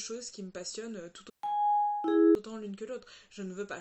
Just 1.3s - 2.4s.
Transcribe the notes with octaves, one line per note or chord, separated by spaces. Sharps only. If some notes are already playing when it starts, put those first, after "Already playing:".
G#5
E4 G#4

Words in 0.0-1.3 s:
choses qui me passionnent tout